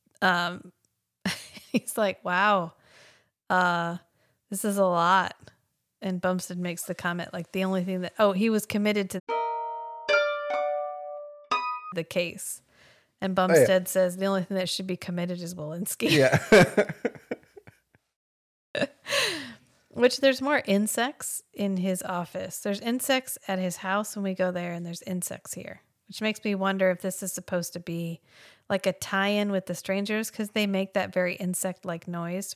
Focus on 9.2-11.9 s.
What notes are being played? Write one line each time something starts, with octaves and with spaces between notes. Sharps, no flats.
A#4 D#5 E5
D5 F6
F#5 D6
B5 D#6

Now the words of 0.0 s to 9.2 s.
Um he's like, "Wow. Uh this is a lot." And Bumstead makes the comment like the only thing that oh, he was committed to